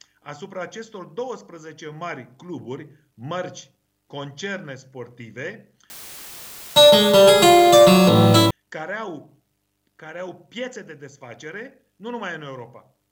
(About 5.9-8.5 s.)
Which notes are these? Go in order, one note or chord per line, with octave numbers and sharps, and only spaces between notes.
D4
G#3
G3
G#4
F4
D5
F#3
A1
E4